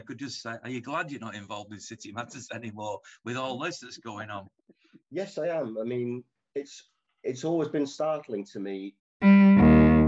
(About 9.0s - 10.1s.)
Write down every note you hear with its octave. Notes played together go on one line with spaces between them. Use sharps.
G3
D#2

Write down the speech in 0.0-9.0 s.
I could just say, are you glad you're not involved in city matters anymore with all this that's going on? Yes, I am. I mean, it's it's always been startling to me